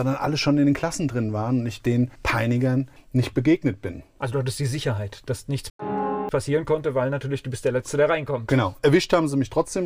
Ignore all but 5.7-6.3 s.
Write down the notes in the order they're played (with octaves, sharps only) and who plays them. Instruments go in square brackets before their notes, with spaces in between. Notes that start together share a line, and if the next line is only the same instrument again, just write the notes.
[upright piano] C#2 C#3 E3 G3 [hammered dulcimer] G#3
[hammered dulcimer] C4